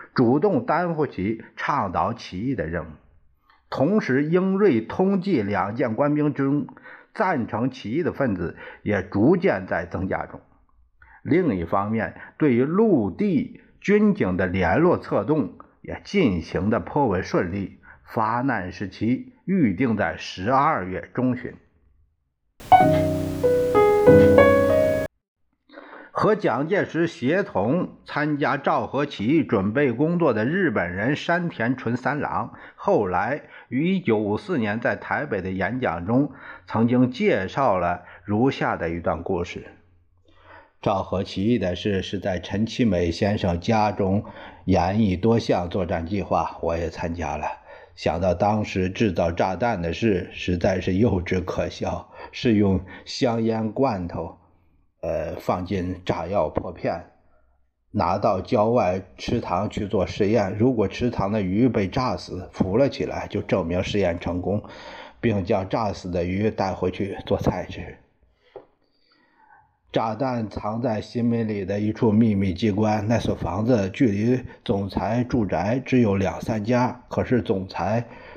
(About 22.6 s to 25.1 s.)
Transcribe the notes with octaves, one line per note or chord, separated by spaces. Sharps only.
F#5
F#2 D#3 F#3 D#5
B4
G#4
G#1 F#2 D#3 G#3 B4
C#5
D#5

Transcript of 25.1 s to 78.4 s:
和蒋介石协同参加昭和起义准备工作的日本人山田纯三郎，后来于1954年在台北的演讲中，曾经介绍了如下的一段故事：昭和起义的事是在陈其美先生家中演绎多项作战计划，我也参加了。想到当时制造炸弹的事，实在是幼稚可笑，是用香烟罐头。呃，放进炸药破片，拿到郊外池塘去做实验。如果池塘的鱼被炸死，浮了起来，就证明实验成功，并将炸死的鱼带回去做菜吃。炸弹藏在新民里的一处秘密机关，那所房子距离总裁住宅只有两三家，可是总裁